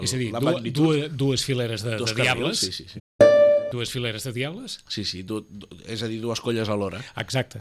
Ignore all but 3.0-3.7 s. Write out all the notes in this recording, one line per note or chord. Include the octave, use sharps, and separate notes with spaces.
D5